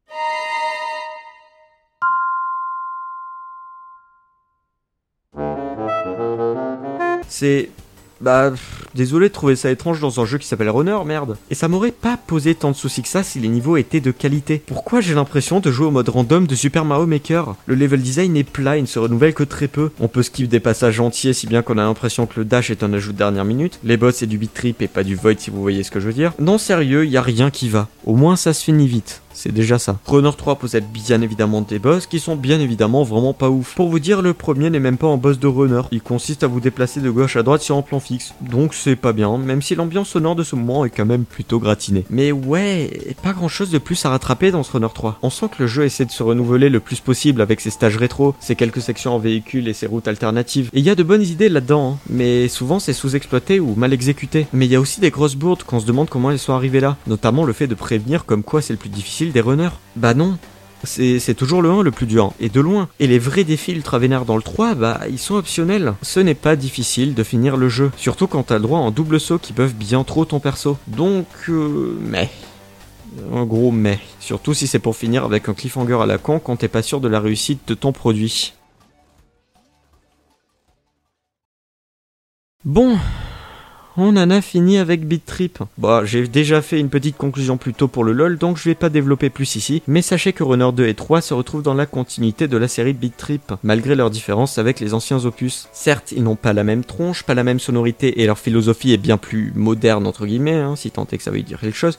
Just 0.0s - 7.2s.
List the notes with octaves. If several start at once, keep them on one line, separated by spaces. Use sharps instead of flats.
D#5 A#5 B5 C7
C6 F6
D2
C#3
A2
E5
F#2
A#2
A#2
C3
C#3
F4